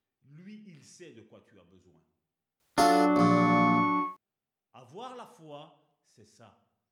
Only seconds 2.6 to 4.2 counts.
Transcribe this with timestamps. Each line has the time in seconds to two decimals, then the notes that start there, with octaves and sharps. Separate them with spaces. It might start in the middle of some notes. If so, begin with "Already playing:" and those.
2.78 F#3 D4 F4 F#4 A4
3.16 A#1 A#2 C#6